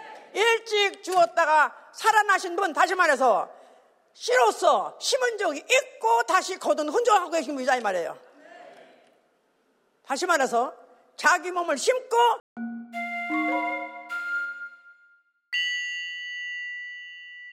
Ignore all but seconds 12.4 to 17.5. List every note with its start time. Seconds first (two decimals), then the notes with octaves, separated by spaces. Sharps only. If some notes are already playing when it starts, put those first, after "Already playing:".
12.57 A#3
12.94 F5
13.30 D#4 C6 C#6
13.48 C5 C#5 B5
14.10 F6
15.53 B6 F7 F#7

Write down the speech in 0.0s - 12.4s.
일찍 죽었다가 살아나신 분, 다시 말해서 씨로서 심은 적이 있고 다시 거둔 흔적하고 계신 분이다 이 말이에요. 다시 말해서 자기 몸을 심고